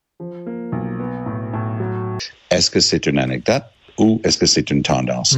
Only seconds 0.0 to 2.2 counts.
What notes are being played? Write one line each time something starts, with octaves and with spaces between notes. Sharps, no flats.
F3
A#3
B1
B3
A2
A2
F#3